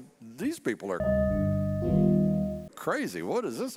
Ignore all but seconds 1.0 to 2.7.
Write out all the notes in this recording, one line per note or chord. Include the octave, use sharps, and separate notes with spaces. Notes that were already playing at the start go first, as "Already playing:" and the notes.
Already playing: D2 C3 G3 D#5
G1 G2 D3
D#2 D#3 G3 B3 F4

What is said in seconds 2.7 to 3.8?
crazy. What is this